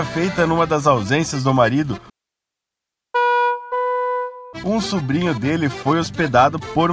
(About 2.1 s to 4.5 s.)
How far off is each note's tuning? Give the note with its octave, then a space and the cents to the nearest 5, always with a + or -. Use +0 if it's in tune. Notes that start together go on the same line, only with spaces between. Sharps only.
B4 -35
B4 +10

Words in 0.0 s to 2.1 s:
feita, numa das ausências do marido,